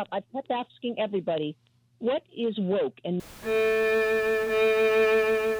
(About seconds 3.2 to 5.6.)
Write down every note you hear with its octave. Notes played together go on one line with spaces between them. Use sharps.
A3
A3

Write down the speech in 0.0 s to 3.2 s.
up, I kept asking everybody, what is woke? And